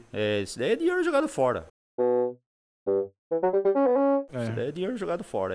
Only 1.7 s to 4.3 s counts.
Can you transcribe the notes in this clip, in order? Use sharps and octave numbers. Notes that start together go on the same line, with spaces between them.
B2
G2
E3
F#3
G3
G3
C#4
B3
C#4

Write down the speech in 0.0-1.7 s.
É, isso daí é dinheiro jogado fora.